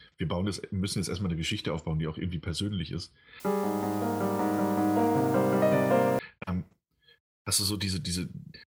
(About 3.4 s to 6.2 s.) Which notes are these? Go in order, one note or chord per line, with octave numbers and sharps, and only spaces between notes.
G3 G#4
G#2
G#2
A#3
G3
G#2
G3
G#2
A#3 A#4
C3
G3 C5
G3
D#5
C3 D5
A#3 C5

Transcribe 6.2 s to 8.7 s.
Ähm, hast du so diese, diese,